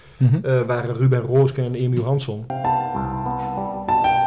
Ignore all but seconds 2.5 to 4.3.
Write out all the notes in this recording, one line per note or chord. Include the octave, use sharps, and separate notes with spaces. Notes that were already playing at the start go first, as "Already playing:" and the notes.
Already playing: C3 F5 G5
B3 A5
C2
B3
G3
B2 A5
G5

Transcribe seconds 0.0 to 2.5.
Mhm. eh, waren Ruben Rooske en Emiel Hansson.